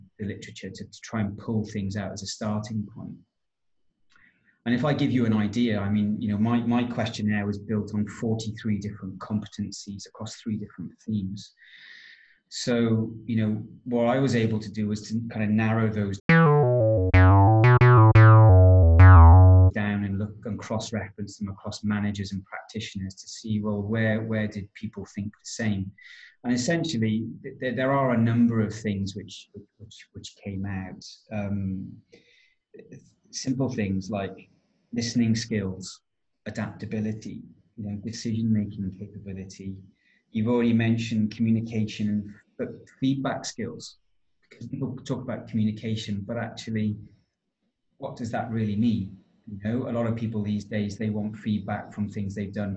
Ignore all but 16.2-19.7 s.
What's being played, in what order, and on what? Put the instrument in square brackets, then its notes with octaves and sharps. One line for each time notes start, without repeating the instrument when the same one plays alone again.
[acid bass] E3
D3
B2
A2
F#2
F#2
G2
A2
B2
B2
A2
A2
F#2
E2
F#2
E2
F#2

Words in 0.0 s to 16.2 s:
the literature to, to try and pull things out as a starting point. And if I give you an idea, I mean, you know, my, my questionnaire was built on 43 different competencies across three different themes. So, you know, what I was able to do was to kind of narrow those